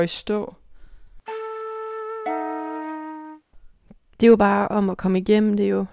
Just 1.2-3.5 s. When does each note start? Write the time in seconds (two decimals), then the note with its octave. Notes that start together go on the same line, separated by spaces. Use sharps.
1.28 A4 A5
2.26 D#4 E5 F#5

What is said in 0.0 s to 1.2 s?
i stå?